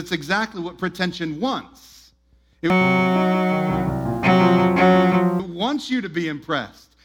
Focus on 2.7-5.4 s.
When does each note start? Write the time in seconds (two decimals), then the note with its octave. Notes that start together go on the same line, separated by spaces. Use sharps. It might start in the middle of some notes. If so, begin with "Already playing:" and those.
Already playing: F#3
2.81 C3
2.98 C3
3.16 D#4
3.34 D#4
3.51 D#3
3.69 C2
3.87 C2
4.05 A#2
4.23 C3 F#3
4.41 F3
4.58 F2
4.76 F#3 C#4
4.94 F3
5.12 F3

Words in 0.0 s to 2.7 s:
it's exactly what pretension wants. It